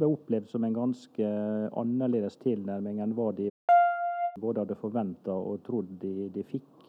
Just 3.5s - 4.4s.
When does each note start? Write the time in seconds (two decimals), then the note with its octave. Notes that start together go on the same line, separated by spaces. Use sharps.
3.69 F5